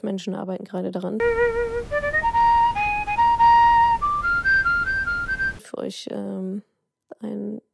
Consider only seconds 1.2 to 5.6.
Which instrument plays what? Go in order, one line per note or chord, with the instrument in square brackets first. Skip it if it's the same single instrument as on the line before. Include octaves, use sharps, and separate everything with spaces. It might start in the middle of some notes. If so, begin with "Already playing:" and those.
Already playing: [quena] A#4
D5
D5
D#5
A#5
A#5
G#5
G#5
A#5
A#5
D6
F6
G6
F6
G6
F6
G6
G6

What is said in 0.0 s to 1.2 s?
Menschen arbeiten gerade daran,